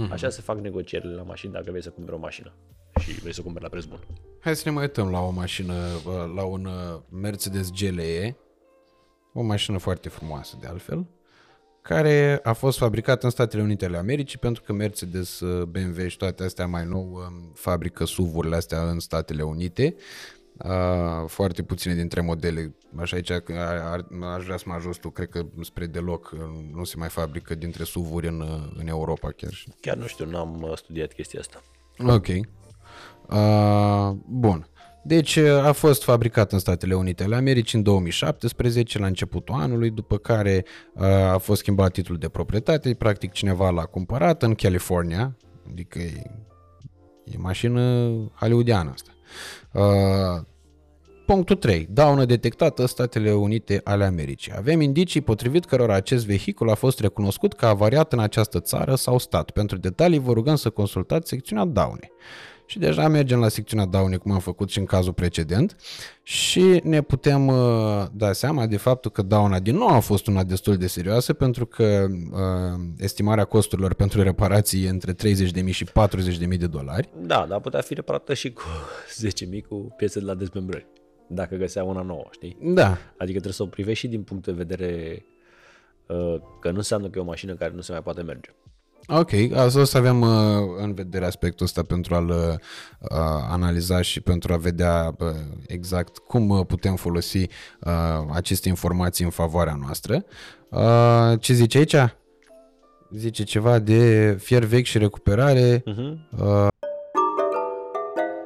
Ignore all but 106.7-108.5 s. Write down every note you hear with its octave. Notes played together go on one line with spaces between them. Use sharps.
D5
D#4 F#4 G#4 A#5 D6
G4 A4 D5 E5
A4 B4 A5
G#4 E5 F#5
E4 C5 D#5 F5 F#5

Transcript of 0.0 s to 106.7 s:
Mhm. Mm-hmm. Așa se fac negocierile la mașini dacă vrei să cumperi o mașină și vrei să o cumperi la preț bun. Hai să ne mai uităm la o mașină, uh, la un uh, Mercedes GLE. o mașină foarte frumoasă de altfel, care a fost fabricată în Statele Unite ale Americii pentru că Mercedes, uh, BMW și toate astea mai nou um, fabrică SUV-urile astea în Statele Unite. Uh, foarte puține dintre modele, așa aici ar, aș vrea să mă ajut tu, cred că spre deloc uh, nu se mai fabrică dintre SUV-uri în, în Europa chiar. Chiar nu știu, n-am studiat chestia asta. Ok. Uh, bun. Deci a fost fabricat în Statele Unite ale Americii în 2017, la începutul anului, după care a fost schimbat titlul de proprietate, practic cineva l-a cumpărat în California, adică e, e mașină hollywoodiană asta. Punctul 3. Daună detectată în Statele Unite ale Americii. Avem indicii potrivit cărora acest vehicul a fost recunoscut ca avariat în această țară sau stat. Pentru detalii vă rugăm să consultați secțiunea daune. Și deja mergem la secțiunea daune, cum am făcut și în cazul precedent, și ne putem uh, da seama de faptul că dauna din nou a fost una destul de serioasă, pentru că uh, estimarea costurilor pentru reparații e între 30.000 și 40.000 de dolari. Da, dar putea fi reparată și cu 10.000 cu piese de la dezmembrări, dacă găsea una nouă, știi? Da. Adică trebuie să o privești și din punct de vedere uh, că nu înseamnă că e o mașină care nu se mai poate merge. Ok, asta o să avem uh, în vedere aspectul ăsta pentru a-l uh, analiza și pentru a vedea uh, exact cum uh, putem folosi uh, aceste informații în favoarea noastră. Uh, ce zice aici? Zice ceva de fier vechi și recuperare. Uh-huh. Uh,